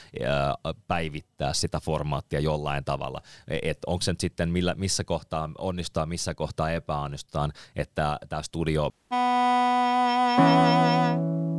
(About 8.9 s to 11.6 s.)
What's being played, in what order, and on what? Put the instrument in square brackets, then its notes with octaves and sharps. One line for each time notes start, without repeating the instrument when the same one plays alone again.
[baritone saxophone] B3
[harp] E3 C#4